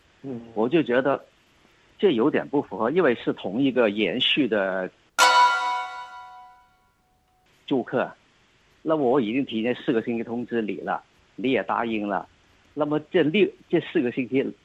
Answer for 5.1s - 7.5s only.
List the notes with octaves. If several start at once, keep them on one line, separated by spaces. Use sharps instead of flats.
F#5 B5 C#6 F6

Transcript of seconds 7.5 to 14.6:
住客，那么我已经提前四个星期通知你了，你也答应了，那么这六这四个星期